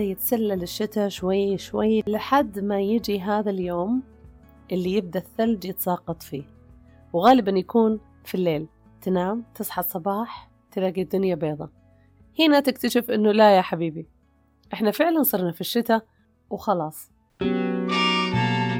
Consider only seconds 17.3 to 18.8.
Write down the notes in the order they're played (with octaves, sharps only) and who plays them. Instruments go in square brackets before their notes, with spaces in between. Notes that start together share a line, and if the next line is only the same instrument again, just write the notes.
[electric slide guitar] F#3 [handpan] B3 C#4 G4
[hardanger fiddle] D#4 A#4 [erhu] D6
[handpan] B2 G3 F#4 [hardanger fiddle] A#3 A4 [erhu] A5